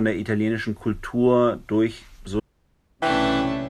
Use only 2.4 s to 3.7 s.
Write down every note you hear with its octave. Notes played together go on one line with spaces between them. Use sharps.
B1 C3 E3 A3 C#4 D4 G5